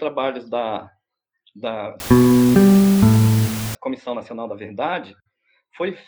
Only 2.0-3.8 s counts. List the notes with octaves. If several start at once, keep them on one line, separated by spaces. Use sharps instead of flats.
B2
G3
A2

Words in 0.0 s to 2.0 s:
trabalhos da, da